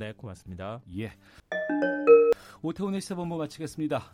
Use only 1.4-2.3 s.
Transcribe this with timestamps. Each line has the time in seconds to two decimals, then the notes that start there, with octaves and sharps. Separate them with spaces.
1.52 D#5
1.69 D4
1.82 C#5
2.07 A#4